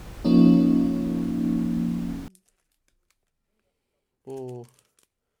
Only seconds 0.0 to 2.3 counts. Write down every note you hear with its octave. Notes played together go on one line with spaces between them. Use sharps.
F3 A#3 C#4 D#4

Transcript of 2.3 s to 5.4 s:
뭐